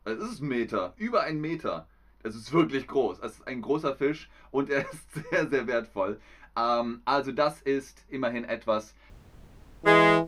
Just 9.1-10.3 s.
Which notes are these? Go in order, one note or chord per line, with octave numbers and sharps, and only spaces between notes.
E3 G#3